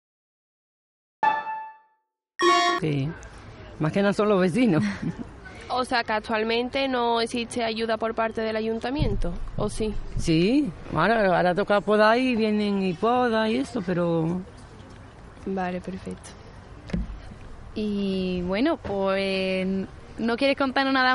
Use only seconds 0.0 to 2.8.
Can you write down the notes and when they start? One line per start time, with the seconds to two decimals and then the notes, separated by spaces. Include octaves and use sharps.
1.23 A5
2.39 F4 C#6 A#6